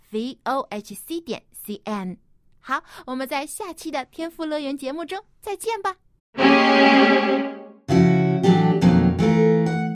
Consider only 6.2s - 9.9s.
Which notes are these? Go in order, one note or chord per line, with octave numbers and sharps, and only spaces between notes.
G#3 A#3 C#4 G4 G#4
C#3 F3 E4 F#4
A2 E3 F#3 D4 G4
F2 B2 D#3 F#3 A#3 C4
E3 A3 F4 A#4
F#5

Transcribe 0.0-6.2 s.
v o h c 点 c n。好，我们在下期的天赋乐园节目中再见吧，